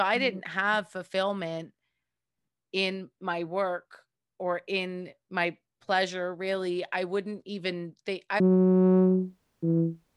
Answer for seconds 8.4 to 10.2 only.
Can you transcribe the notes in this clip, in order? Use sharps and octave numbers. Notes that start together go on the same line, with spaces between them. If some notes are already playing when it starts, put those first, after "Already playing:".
Already playing: F#3
E3